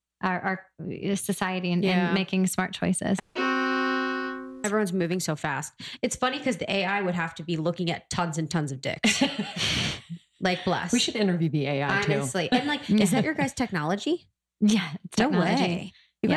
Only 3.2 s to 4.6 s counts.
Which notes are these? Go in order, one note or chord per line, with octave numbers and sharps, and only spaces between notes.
C4 F#4